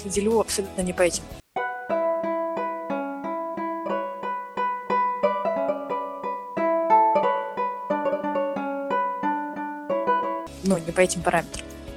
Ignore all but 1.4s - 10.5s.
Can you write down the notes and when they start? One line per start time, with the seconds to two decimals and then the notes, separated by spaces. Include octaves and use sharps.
1.56 B4 F#5
1.89 E4 E5
2.23 E4
2.57 B4
2.90 C#4
3.24 E4
3.57 E4
3.86 D5
3.89 B4 C#5
4.23 B4
4.57 B4
4.90 B4
5.23 B4 D5
5.45 E5
5.56 C#4
5.68 D5
5.89 B4 D5
6.23 B4
6.57 E4 E5
6.90 A4
7.15 D5
7.23 B4 C#5
7.57 B4
7.90 D4 D5
8.05 C#5
8.12 D5
8.24 D4
8.35 C#5
8.56 C#4
8.90 B4
9.23 D4
9.56 D4
9.89 E4 C#5
10.07 B4
10.23 E4 C#5